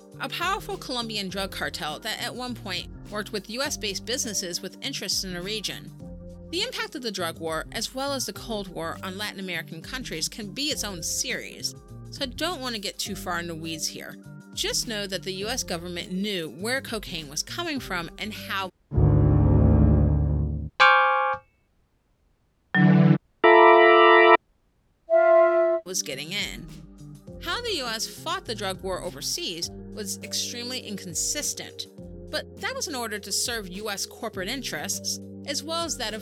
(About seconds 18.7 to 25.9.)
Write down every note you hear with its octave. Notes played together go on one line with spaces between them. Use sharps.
G#1 D2
C5 G#5 C#6 D6 F6 G6
D3 E3 F#3
F4 A4 E5 A#5 B5 D6
F4 E5